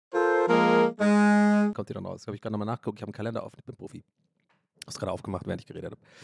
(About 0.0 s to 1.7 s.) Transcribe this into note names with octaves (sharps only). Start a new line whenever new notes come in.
F4 A4 A#4 C5
F3 G#3 A#3 G#4 A#4
G#3